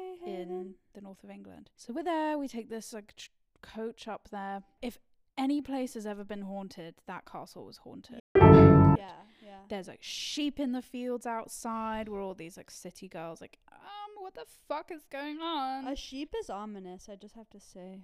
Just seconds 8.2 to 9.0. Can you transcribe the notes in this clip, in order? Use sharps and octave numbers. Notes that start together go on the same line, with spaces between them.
G4
G1 F#2 C#3 E3 A4